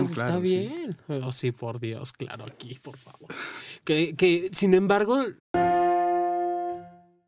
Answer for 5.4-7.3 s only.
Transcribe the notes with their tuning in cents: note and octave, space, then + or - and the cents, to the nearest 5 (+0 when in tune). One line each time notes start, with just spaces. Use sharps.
F3 +0 F4 +15